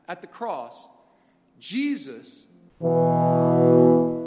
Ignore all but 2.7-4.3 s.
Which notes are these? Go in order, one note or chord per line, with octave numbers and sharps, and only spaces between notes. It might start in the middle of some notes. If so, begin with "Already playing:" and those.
B2 E3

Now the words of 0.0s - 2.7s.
At the cross, Jesus